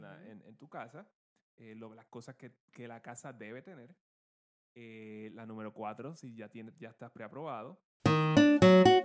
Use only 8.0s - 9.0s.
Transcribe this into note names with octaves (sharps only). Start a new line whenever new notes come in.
D#3
D4
F#3
F#4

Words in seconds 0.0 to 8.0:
Ujú. en, en tu casa. eh, lo- las cosas que, que la casa debe tener. Eh, la número cuatro, si ya, tienes, ya estás preaprobado.